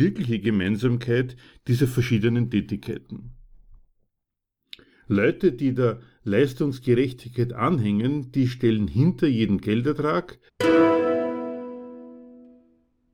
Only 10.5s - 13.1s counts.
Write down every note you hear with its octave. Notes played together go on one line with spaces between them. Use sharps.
B3 E4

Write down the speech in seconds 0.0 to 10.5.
wirkliche Gemeinsamkeit dieser verschiedenen Tätigkeiten. Leute, die der Leistungsgerechtigkeit anhängen, die stellen hinter jeden Geldertrag,